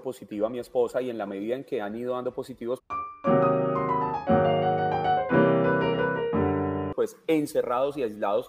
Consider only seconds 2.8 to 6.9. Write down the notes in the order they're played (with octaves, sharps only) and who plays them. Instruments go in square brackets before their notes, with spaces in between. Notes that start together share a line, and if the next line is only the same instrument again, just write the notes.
[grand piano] D6
C3 D#3 F#3 A#3 C#4 D6
D#6
C6
B5
A5
G#5
G#2 D#3 F#3 A#3 C#4 F#5
F5
F#5
F#5
G5
F#5
C5
C3 E3 G3 A#3 C#4 B4
B4
A#4
A#4
B4
A#4
F#2 D3 G3